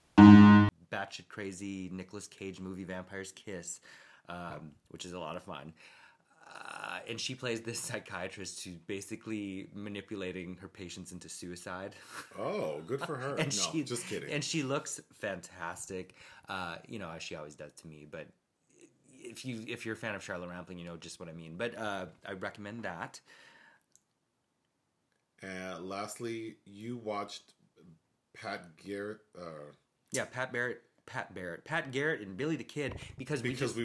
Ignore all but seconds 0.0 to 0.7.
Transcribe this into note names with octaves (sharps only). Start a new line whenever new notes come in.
G#2